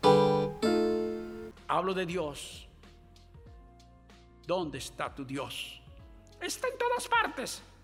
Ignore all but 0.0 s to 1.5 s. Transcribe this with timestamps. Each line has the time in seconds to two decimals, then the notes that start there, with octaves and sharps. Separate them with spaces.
0.04 D3 G3 G#4 B4 G5
0.63 A3 D#4 F4 A4